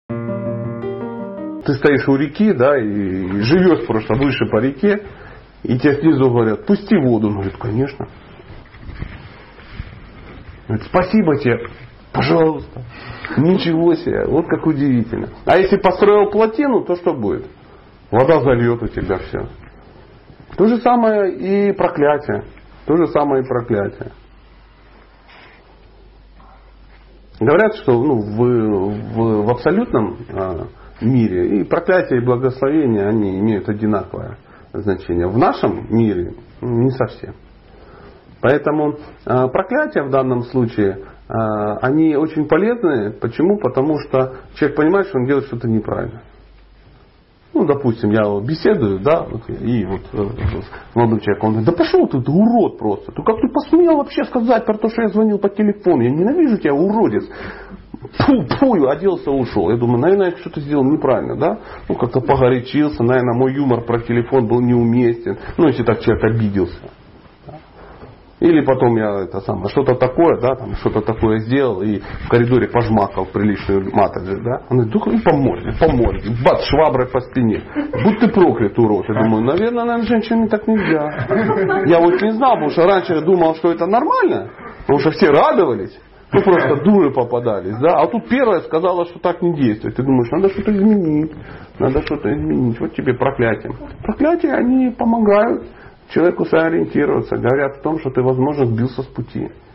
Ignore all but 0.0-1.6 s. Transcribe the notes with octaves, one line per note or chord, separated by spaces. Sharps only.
A#2
G3
A#2
A#2
G4
A#3
G3
D#4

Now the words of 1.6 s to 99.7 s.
ты стоишь у реки, да, и, и живешь просто выше по реке, и тебе снизу говорят, пусти воду. Он говорит, конечно. Говорит, спасибо тебе, пожалуйста. Ничего себе, вот как удивительно. А если построил плотину, то что будет? Вода зальет у тебя все. То же самое и проклятие. То же самое и проклятие. Говорят, что ну, в, в, в абсолютном а, мире и проклятие, и благословение, они имеют одинаковое значение. В нашем мире не совсем. Поэтому а, проклятие в данном случае, они очень полезны. Почему? Потому что человек понимает, что он делает что-то неправильно. Ну, допустим, я беседую, да, вот, и вот э, с молодым человеком, он говорит, да пошел ты, ты урод просто. Ты как ты посмел вообще сказать про то, что я звонил по телефону? Я ненавижу тебя, уродец. Фу, фу, оделся, ушел. Я думаю, наверное, я что-то сделал неправильно, да? Ну, как-то погорячился, наверное, мой юмор про телефон был неуместен. Ну, если так человек обиделся. Или потом я это самое, что-то такое, да, там что-то такое сделал и в коридоре пожмакал приличную матаджи, да. Он говорит, и по морде, по морде, бац, шваброй по спине. Будь ты проклят, урод. Я думаю, наверное, наверное, женщине так нельзя. Я вот не знал, потому что раньше я думал, что это нормально, потому что все радовались. Ну просто дуры попадались, да. А тут первая сказала, что так не действует. Ты думаешь, надо что-то изменить, надо что-то изменить. Вот тебе проклятие. Проклятия, они помогают человеку сориентироваться, говорят о том, что ты, возможно, сбился с пути.